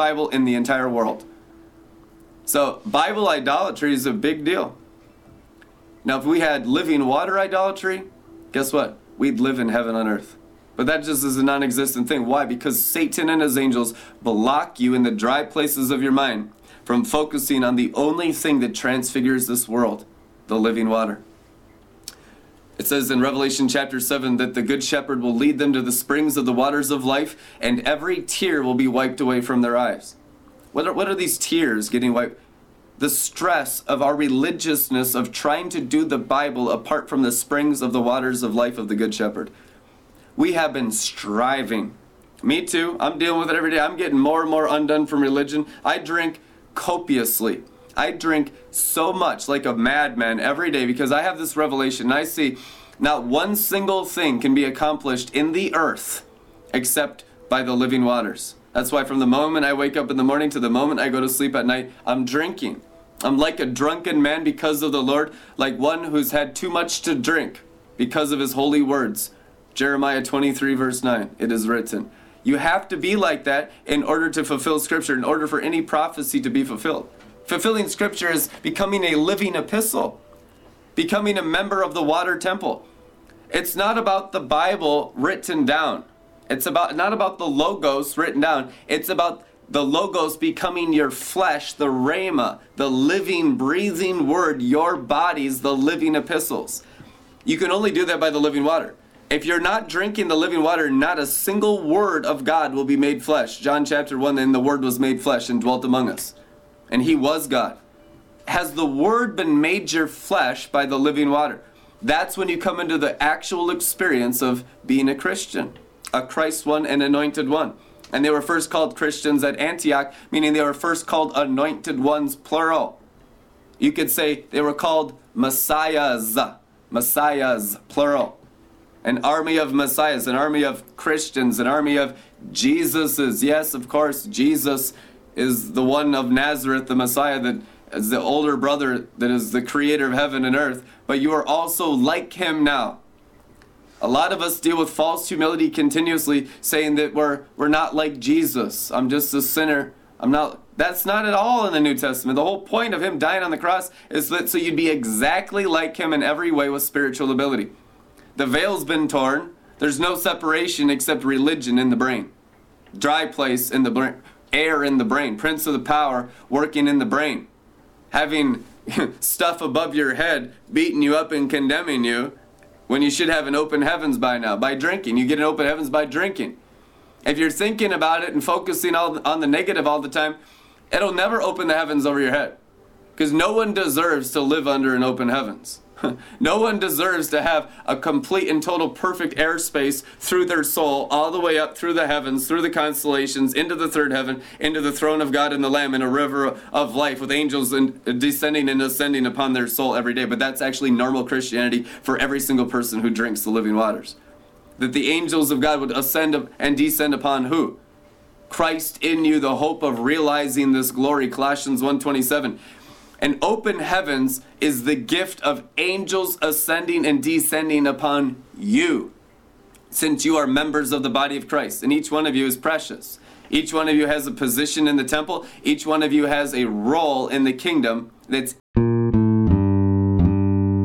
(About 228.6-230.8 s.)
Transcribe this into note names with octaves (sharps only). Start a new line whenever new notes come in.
A#2
A2
F2
G2
F2
G2